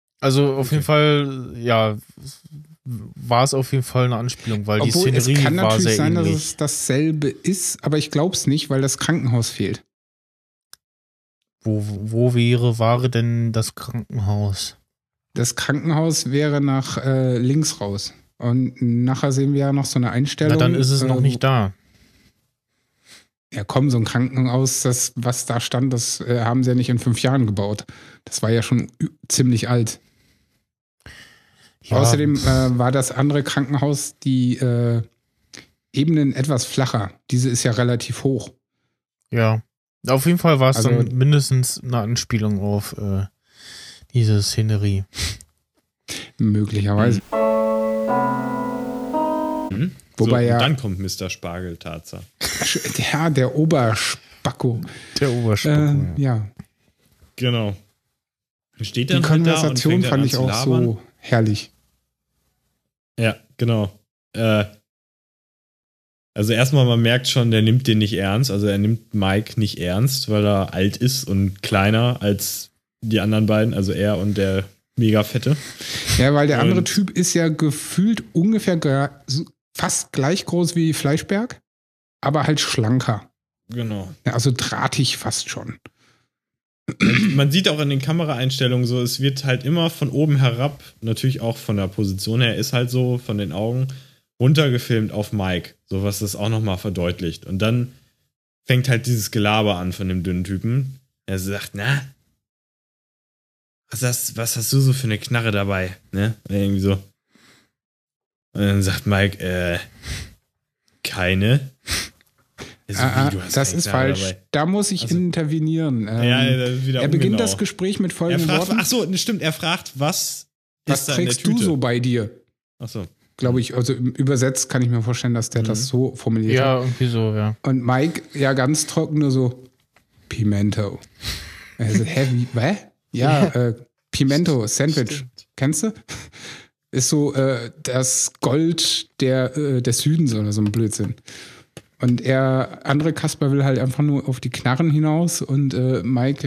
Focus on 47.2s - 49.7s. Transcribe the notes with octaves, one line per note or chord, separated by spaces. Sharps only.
A3 C#5 E5
C3 B3 B4
D#4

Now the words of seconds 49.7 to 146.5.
Mhm. Wobei so, ja- und dann kommt Mr. Spargel, Tatsache. Ja, der Oberspacko. Der Oberschirm. Äh, ja, Genau. Steht die dann da und Konversation dann fand an ich auch labern. so herrlich. Ja, genau. Äh, also erstmal, man merkt schon, der nimmt den nicht ernst. Also er nimmt Mike nicht ernst, weil er alt ist und kleiner als die anderen beiden, also er und der mega fette. Ja, weil der andere Und- Typ ist ja gefühlt ungefähr fast gleich groß wie Fleischberg, aber halt schlanker. Genau. Also drahtig fast schon. Man sieht auch in den Kameraeinstellungen so, es wird halt immer von oben herab, natürlich auch von der Position her, ist halt so von den Augen runtergefilmt auf Mike, so was das auch nochmal verdeutlicht. Und dann fängt halt dieses Gelaber an von dem dünnen Typen. Er sagt, na, was hast, was hast du so für eine Knarre dabei? Ne? Irgendwie so. Und dann sagt Mike, äh, keine. Er so, Ah, ah, das ist falsch. dabei? Da muss ich Also- intervenieren. Ähm, Ja, er beginnt ungenau. das Gespräch mit folgenden fragt, Worten. ach so, ne, stimmt, er fragt, was, was trägst du so bei dir? Ach so. Glaube ich, also übersetzt kann ich mir vorstellen, dass der Mhm. das so formuliert hat. Ja, irgendwie so, ja. Und Mike, ja, ganz trocken nur so, Pimento. Also, hä, wie, was? Ja, äh, Pimento, Sandwich. Kennst du? Ist so äh, das Gold der, äh, des Südens oder so ein Blödsinn. Und er, andere Kasper will halt einfach nur auf die Knarren hinaus und äh, Mike,